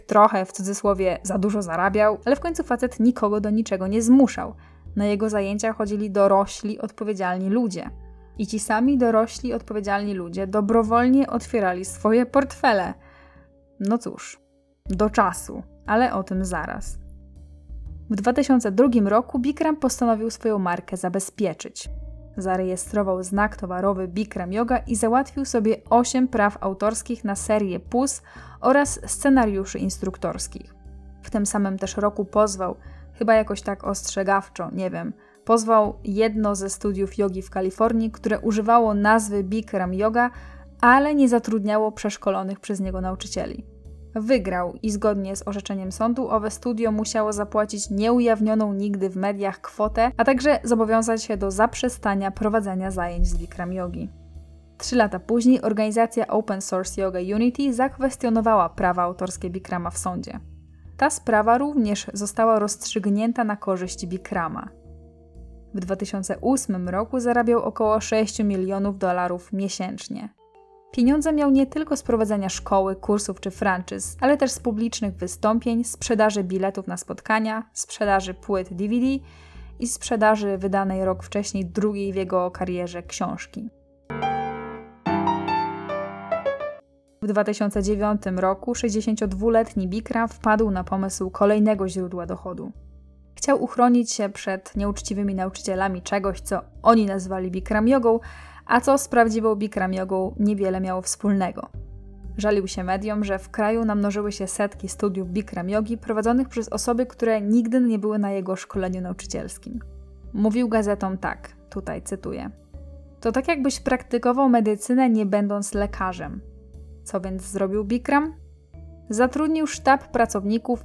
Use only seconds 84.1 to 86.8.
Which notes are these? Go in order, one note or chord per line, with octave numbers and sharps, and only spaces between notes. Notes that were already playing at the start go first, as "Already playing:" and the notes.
Already playing: D2 G3 A#3
G5
G2 E3 G3 A5
A#5
A5
D5
E5
C#5
D5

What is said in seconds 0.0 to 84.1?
trochę, w cudzysłowie, za dużo zarabiał, ale w końcu facet nikogo do niczego nie zmuszał. Na jego zajęcia chodzili dorośli, odpowiedzialni ludzie. I ci sami dorośli, odpowiedzialni ludzie dobrowolnie otwierali swoje portfele. No cóż, do czasu, ale o tym zaraz. W 2002 roku Bikram postanowił swoją markę zabezpieczyć. Zarejestrował znak towarowy Bikram Yoga i załatwił sobie 8 praw autorskich na serię PUS oraz scenariuszy instruktorskich. W tym samym też roku pozwał, chyba jakoś tak ostrzegawczo, nie wiem, pozwał jedno ze studiów jogi w Kalifornii, które używało nazwy Bikram Yoga, ale nie zatrudniało przeszkolonych przez niego nauczycieli. Wygrał i zgodnie z orzeczeniem sądu owe studio musiało zapłacić nieujawnioną nigdy w mediach kwotę, a także zobowiązać się do zaprzestania prowadzenia zajęć z Bikram Yogi. Trzy lata później organizacja Open Source Yoga Unity zakwestionowała prawa autorskie Bikrama w sądzie. Ta sprawa również została rozstrzygnięta na korzyść Bikrama. W 2008 roku zarabiał około 6 milionów dolarów miesięcznie. Pieniądze miał nie tylko z prowadzenia szkoły, kursów czy franczyz, ale też z publicznych wystąpień, sprzedaży biletów na spotkania, sprzedaży płyt DVD i sprzedaży wydanej rok wcześniej drugiej w jego karierze książki.